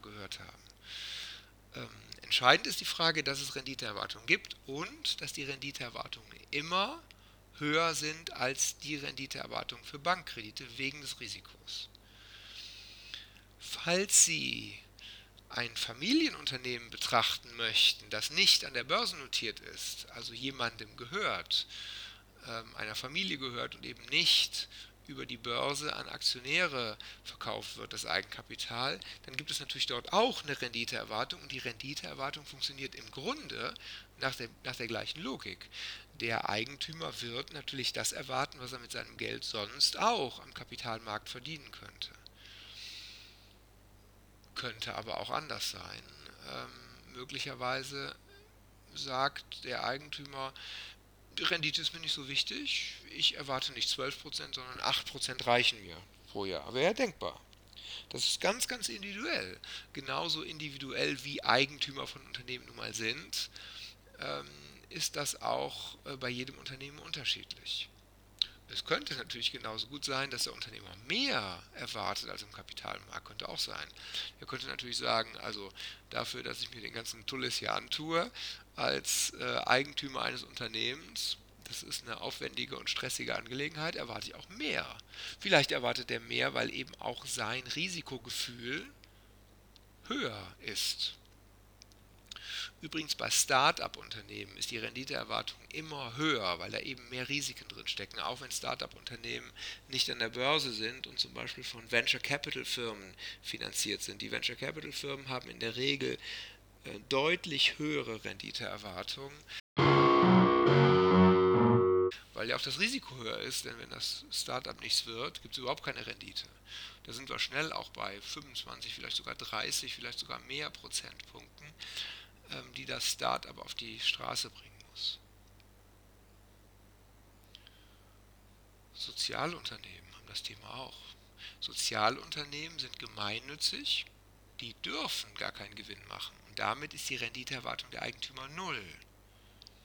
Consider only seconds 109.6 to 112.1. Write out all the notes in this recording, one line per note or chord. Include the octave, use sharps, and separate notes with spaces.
C#3 F4 G#4
F#3
C#3 F#4 A#4
F#3
A#2